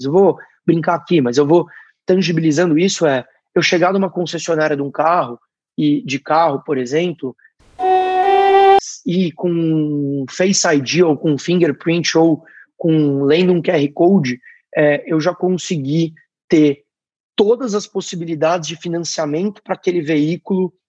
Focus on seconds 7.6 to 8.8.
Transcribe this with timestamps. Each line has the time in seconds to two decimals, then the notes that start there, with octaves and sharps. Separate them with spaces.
7.82 F#4
8.26 G4